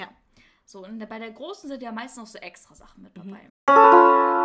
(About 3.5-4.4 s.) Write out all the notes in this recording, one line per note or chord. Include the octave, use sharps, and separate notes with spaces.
C#4
A4
B4
F4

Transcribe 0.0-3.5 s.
Ja. So, und bei der großen sind ja meistens noch so extra Sachen mit dabei.